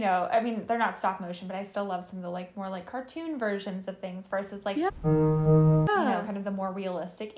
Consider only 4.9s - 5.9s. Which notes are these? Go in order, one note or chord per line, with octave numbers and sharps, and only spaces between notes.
D#3
D#3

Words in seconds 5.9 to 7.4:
you know, kind of the more realistic